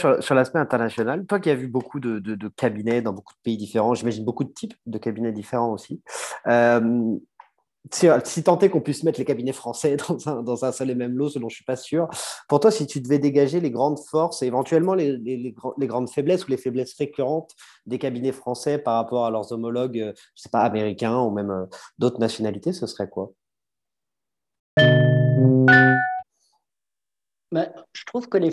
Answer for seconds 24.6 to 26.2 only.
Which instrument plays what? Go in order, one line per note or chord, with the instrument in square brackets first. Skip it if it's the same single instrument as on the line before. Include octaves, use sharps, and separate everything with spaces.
[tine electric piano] B2 D3 [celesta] D#5 A6 G7
[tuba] C3
[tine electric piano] F#5 [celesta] F#6 A6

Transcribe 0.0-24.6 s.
sur, sur l'aspect international, toi qui as vu beaucoup de, de, cabinets dans beaucoup de pays différents, j'imagine beaucoup de types de cabinets différents aussi. Euh, si, tant est qu'on puisse mettre les cabinets français dans un, dans un, seul et même lot, ce dont je ne suis pas sûr. Pour toi, si tu devais dégager les grandes forces et éventuellement les, les, les, grandes faiblesses ou les faiblesses récurrentes des cabinets français par rapport à leurs homologues, euh, je sais pas, américains ou même euh, d'autres nationalités, ce serait quoi?